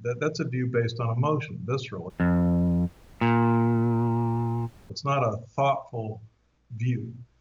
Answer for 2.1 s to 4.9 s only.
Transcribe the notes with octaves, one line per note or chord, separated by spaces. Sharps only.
F2
A#2